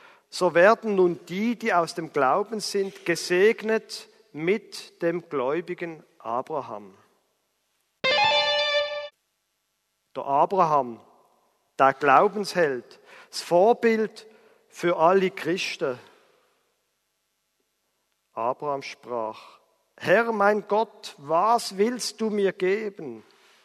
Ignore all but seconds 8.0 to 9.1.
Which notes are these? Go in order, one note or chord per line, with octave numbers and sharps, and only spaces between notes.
C5
D5
G#5
A5
D5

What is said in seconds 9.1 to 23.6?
Der Abraham, der Glaubensheld, das Vorbild für alle Christen. Abraham sprach, Herr mein Gott, was willst du mir geben?